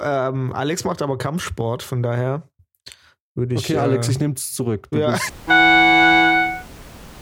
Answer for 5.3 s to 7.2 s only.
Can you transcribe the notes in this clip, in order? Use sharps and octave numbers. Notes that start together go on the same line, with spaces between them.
E3 F#5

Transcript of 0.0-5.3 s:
ähm, Alex macht aber Kampfsport, von daher würde ich. Okay, Alex, äh, ich nehm's zurück. Du ja, bist,